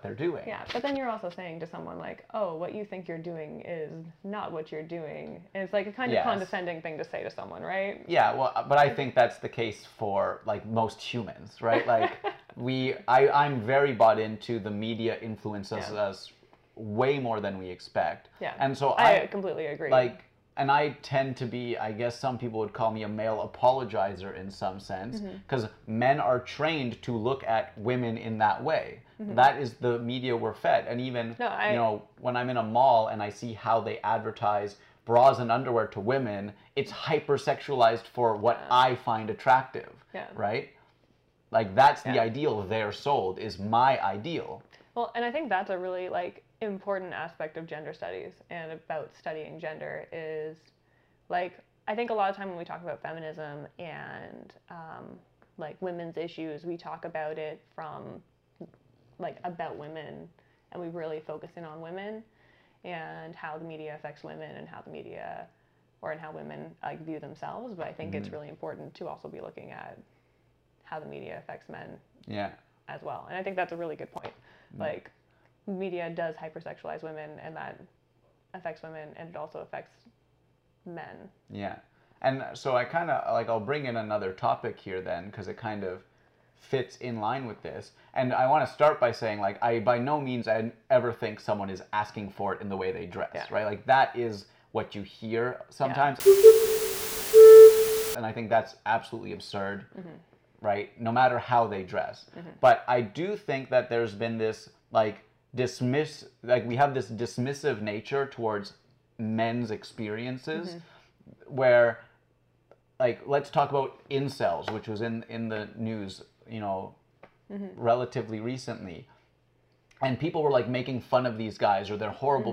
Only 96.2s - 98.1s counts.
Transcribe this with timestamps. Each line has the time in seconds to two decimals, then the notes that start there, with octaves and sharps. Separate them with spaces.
96.26 G4
96.43 A4
97.34 A4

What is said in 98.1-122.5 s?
and I think that's absolutely absurd. Mm-hmm. Right? No matter how they dress. Mm-hmm. But I do think that there's been this like dismiss like we have this dismissive nature towards men's experiences mm-hmm. where like let's talk about incels, which was in in the news, you know, mm-hmm. relatively recently. And people were like making fun of these guys or they're horrible